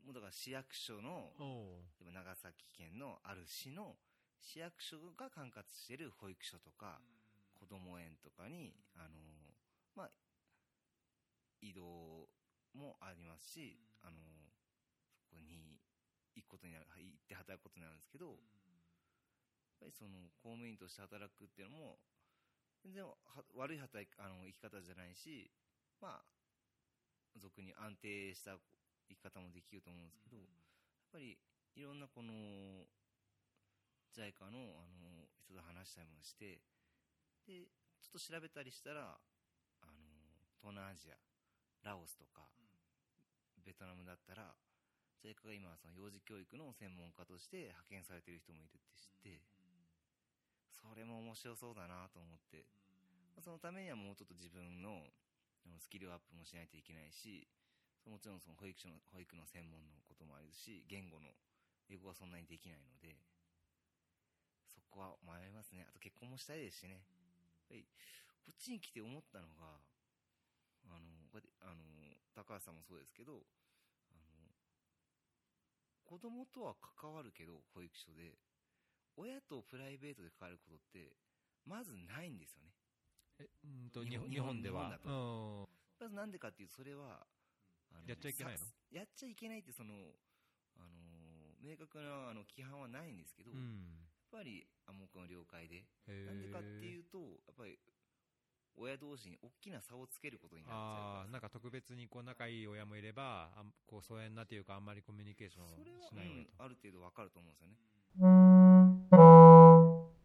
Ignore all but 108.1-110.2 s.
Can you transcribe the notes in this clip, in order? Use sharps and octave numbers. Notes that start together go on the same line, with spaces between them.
F#3
F#3
E3